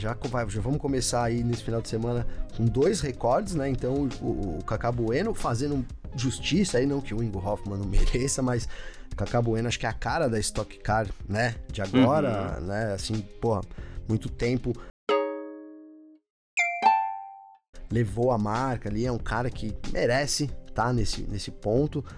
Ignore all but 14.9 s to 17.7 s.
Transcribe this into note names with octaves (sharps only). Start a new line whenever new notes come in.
D#4 G#4 C#5
F5 C7 D7
G5 A5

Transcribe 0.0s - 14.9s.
Já, já vamos começar aí nesse final de semana com dois recordes, né? Então o, o, o Cacá Bueno fazendo justiça aí, não que o Ingo Hoffman não mereça, mas Cacá Bueno acho que é a cara da Stock Car, né? De agora, uhum. né? Assim, porra, muito tempo